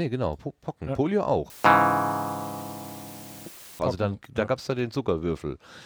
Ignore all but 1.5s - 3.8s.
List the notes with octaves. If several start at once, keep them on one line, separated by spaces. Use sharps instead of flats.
G#2 C#3 E3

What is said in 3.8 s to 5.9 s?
Also Pocken, dann, da gab es da den Zuckerwürfel.